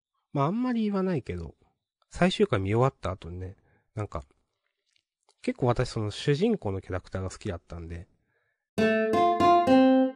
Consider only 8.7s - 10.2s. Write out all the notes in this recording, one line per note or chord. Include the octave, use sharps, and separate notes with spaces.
A3
F4
F4
C4